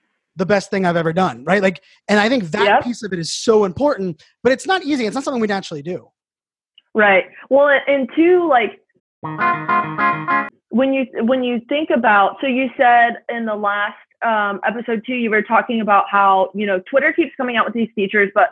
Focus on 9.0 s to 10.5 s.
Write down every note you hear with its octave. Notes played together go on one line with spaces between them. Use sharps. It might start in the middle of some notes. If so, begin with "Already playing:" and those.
D#3
G#3 B3 F4
D#3
G#3 B3 F4
D#3
G#3 C#4 F4
D#3
G#3 C#4 F4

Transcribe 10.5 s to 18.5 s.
when you when you think about, so you said in the last um, episode two, you were talking about how you know Twitter keeps coming out with these features, but